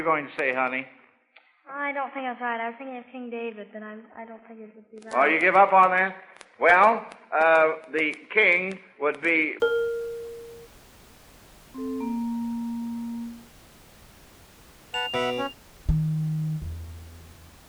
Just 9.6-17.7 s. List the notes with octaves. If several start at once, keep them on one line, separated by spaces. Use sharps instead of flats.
A#4
C4 A4
A#3
B4 F#5 A5 F7
B2 E5 F#5 B5
C#4
D#3
E2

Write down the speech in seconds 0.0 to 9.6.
going to say, honey? I don't think that's right. I was thinking of King David, but I, I don't think it would be right. Oh, you give up on that? Well, uh, the king would be